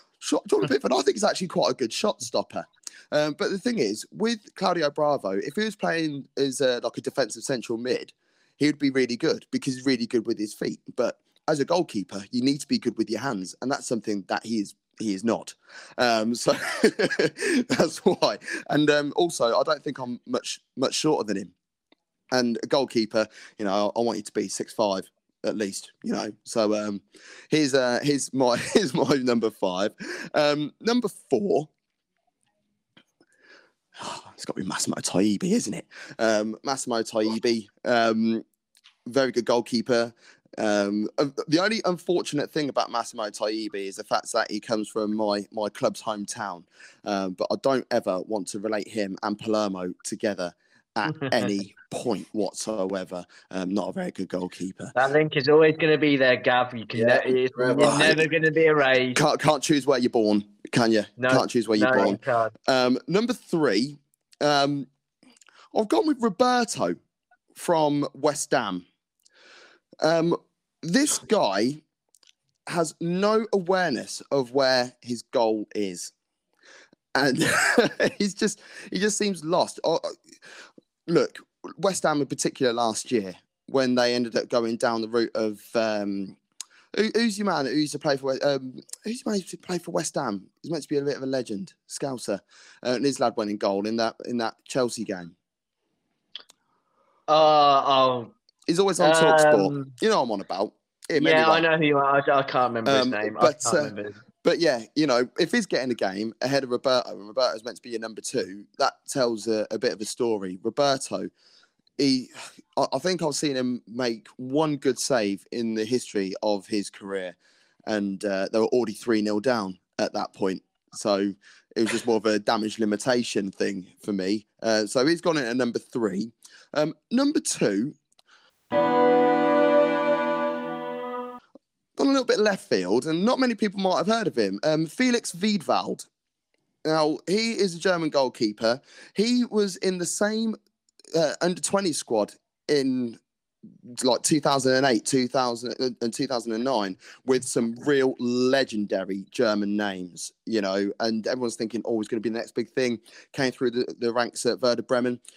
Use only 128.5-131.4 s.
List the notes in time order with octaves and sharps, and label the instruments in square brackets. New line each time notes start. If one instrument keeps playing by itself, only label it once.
[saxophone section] E3 D4 [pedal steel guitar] B3